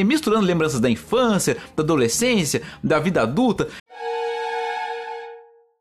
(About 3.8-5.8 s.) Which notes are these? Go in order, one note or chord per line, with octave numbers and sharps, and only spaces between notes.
A#4 F#5 G#5 A5